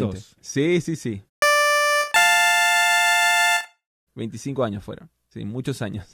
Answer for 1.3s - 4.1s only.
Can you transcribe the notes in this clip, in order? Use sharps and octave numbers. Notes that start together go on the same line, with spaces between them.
D5
F5 A5